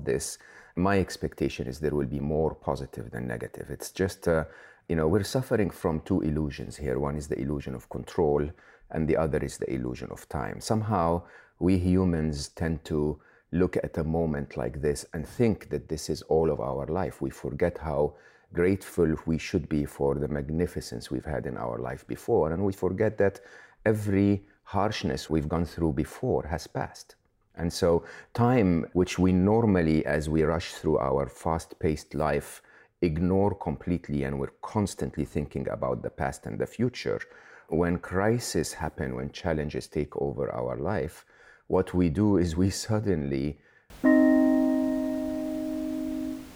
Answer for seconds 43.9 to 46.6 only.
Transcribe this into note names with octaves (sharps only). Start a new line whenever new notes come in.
C4 D#4 D#5 C6 A#6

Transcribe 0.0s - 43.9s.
this, my expectation is there will be more positive than negative. It's just, uh, you know, we're suffering from two illusions here. One is the illusion of control, and the other is the illusion of time. Somehow, we humans tend to look at a moment like this and think that this is all of our life. We forget how grateful we should be for the magnificence we've had in our life before, and we forget that every harshness we've gone through before has passed. And so, time, which we normally, as we rush through our fast paced life, ignore completely and we're constantly thinking about the past and the future, when crises happen, when challenges take over our life, what we do is we suddenly